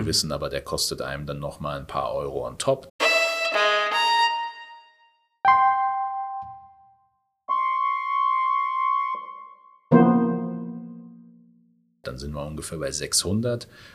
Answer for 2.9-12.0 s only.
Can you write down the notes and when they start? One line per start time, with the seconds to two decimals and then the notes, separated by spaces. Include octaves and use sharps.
3.00 E5
3.54 G#3
3.93 A#5
5.45 G5 C6
7.49 C6 C#6
9.91 C#3 E3 F3 A#3 B3 C5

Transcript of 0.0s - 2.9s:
Wir wissen aber, der kostet einem dann nochmal ein paar Euro on top.